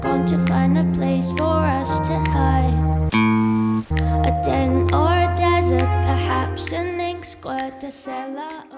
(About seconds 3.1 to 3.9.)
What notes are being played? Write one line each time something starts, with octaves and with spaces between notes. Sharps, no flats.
A2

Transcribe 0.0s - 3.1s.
Gone to find a place for us to hide.